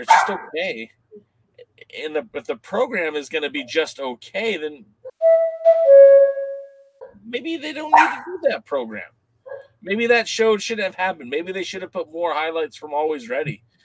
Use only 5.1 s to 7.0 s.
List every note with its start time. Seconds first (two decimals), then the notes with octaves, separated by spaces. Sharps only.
5.21 E5
5.64 E5
5.85 C#5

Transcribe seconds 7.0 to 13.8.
maybe they don't need to do that program. Maybe that show should have happened. Maybe they should have put more highlights from Always Ready.